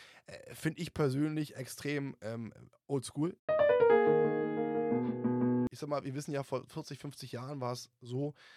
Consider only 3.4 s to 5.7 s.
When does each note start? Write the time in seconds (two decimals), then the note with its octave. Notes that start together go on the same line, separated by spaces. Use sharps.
3.49 D#5
3.59 D5
3.69 B4
3.80 A#4
3.90 A#3 G#4
4.07 D#3
4.24 D#3
4.41 A#3
4.57 A#3
4.75 A#3
4.91 B2
5.09 B2
5.24 B2
5.41 B2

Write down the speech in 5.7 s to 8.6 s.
Ich sag mal, wir wissen ja, vor 40, 50 Jahren war es so,